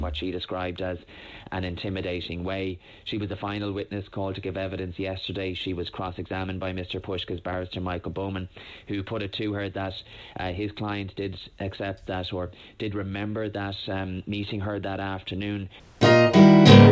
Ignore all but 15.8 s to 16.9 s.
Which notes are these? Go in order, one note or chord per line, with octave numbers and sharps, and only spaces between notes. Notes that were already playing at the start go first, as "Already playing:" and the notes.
A#2 F4 D#5 A#5
D#3 G3 E4 F#4
G#2 C#3 G3 G#3 A#3 B3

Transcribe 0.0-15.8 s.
what she described as an intimidating way. She was the final witness called to give evidence yesterday. She was cross examined by Mr. Puska's barrister Michael Bowman, who put it to her that uh, his client did accept that or did remember that um, meeting her that afternoon,